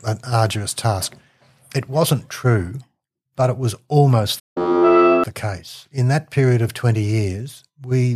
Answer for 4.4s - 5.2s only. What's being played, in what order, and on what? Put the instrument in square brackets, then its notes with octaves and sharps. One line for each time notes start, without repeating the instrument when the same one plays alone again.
[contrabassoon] F2
[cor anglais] E5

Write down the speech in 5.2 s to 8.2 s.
the case. In that period of 20 years, we